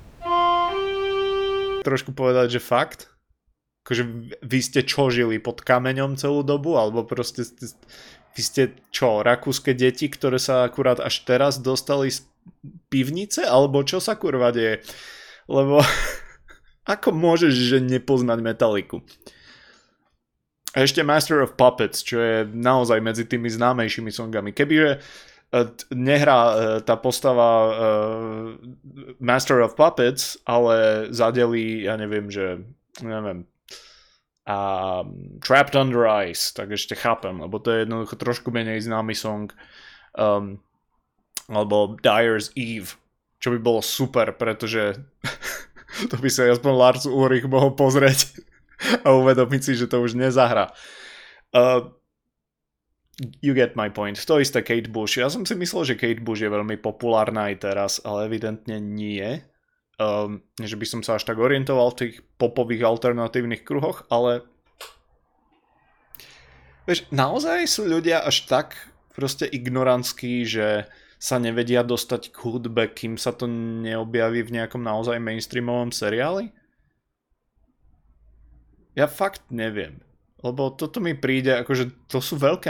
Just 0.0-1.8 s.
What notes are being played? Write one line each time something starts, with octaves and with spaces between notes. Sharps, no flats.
F4
G4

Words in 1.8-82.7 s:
trošku povedať, že fakt, akože vy ste čo žili pod kameňom celú dobu, alebo proste ste, vy ste čo, rakúske deti, ktoré sa akurát až teraz dostali z pivnice, alebo čo sa kurva deje? Lebo ako môžeš, že nepoznať metaliku? A ešte Master of Puppets, čo je naozaj medzi tými známejšími songami. Kebyže E, nehrá e, tá postava uh, Master of Puppets, ale zadelí, ja neviem, že neviem, a Trapped Under Ice, tak ešte chápem, lebo to je jednoducho trošku menej známy song. Um, alebo Dyer's Eve, čo by bolo super, pretože to by sa aspoň Lars Ulrich mohol pozrieť a uvedomiť si, že to už nezahra. Uh, You get my point. To isté Kate Bush. Ja som si myslel, že Kate Bush je veľmi populárna aj teraz, ale evidentne nie. Um, že by som sa až tak orientoval v tých popových alternatívnych kruhoch, ale vieš, naozaj sú ľudia až tak proste ignorantskí, že sa nevedia dostať k hudbe, kým sa to neobjaví v nejakom naozaj mainstreamovom seriáli? Ja fakt neviem. Lebo toto mi príde, akože to sú veľké